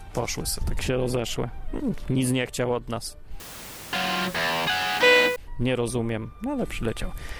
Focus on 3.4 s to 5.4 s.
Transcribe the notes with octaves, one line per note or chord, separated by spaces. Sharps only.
F#3 F4
E2
G#4 F#5
E2 D#4 B4